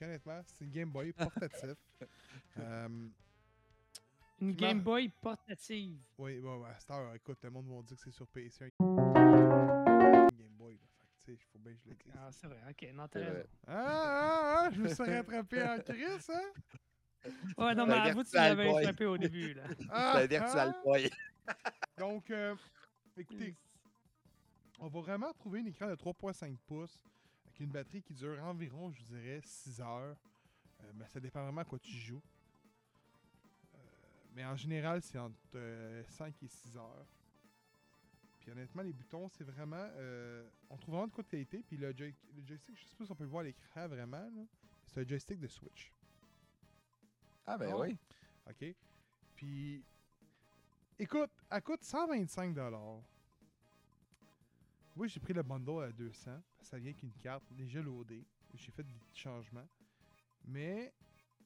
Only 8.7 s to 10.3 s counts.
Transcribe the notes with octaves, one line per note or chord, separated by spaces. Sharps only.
F#3
C3
C3 D#4 F#4
C3
C#4
C#4
A#3 F4
C#4 F#4
F4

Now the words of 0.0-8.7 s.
honnêtement. C'est une Game Boy portatif. Euh, Une Game m'a- Boy portative. oui, bon, à cette heure, écoute, le monde va dire que c'est sur PC un